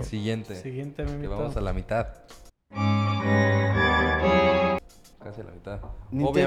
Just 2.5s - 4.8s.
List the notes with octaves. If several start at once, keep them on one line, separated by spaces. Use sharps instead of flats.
G#2 C#4 D6
G#2 G3 G#3 C#4 B4 A#6
D#2 G3 B3 D6 G#6 A6
F2 F#3 G3 E4 G#4 C#5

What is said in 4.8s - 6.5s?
Casi a la mitad. Nintendo